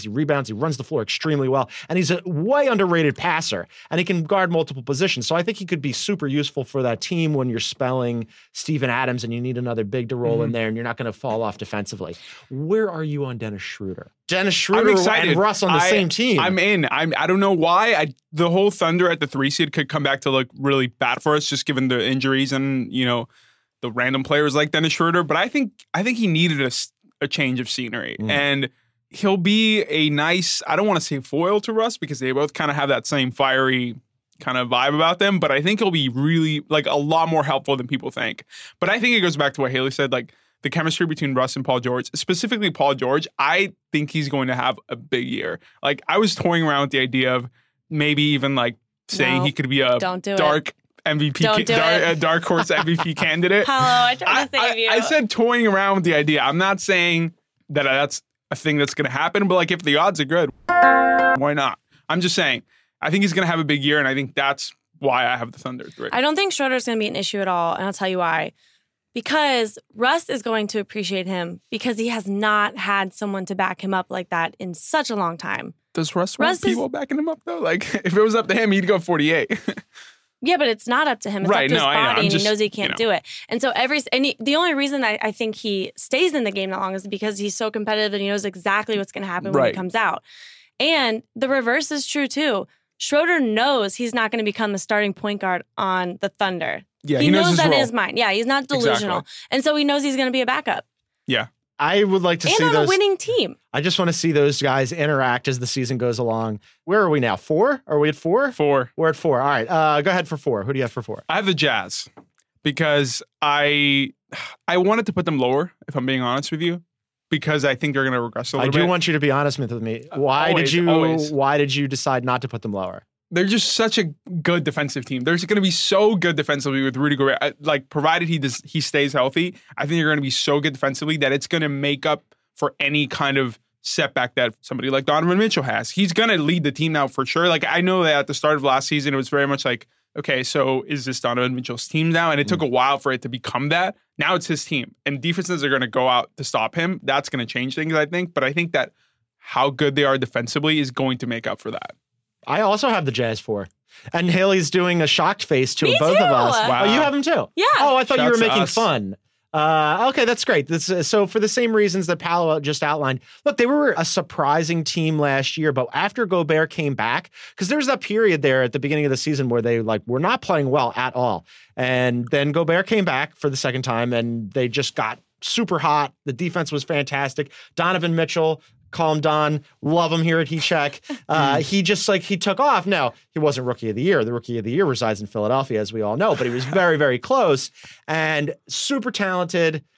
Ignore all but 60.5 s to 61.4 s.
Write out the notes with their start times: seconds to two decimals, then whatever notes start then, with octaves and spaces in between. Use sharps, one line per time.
60.69 F4
60.82 C4
61.19 C5